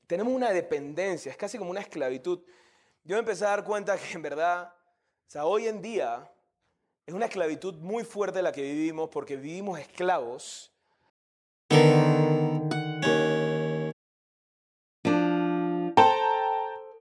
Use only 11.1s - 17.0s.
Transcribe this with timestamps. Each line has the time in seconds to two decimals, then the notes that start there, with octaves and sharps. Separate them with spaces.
11.71 D3 D#3 B3 A4 A#4
12.71 F#5
13.03 D#2 C#4
15.05 F3 D4
15.97 A4 C5 G5 A5 A#5